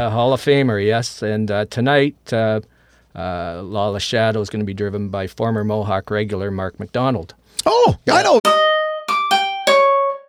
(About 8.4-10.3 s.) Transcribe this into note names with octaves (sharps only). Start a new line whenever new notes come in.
D#5
D6
G5
C#5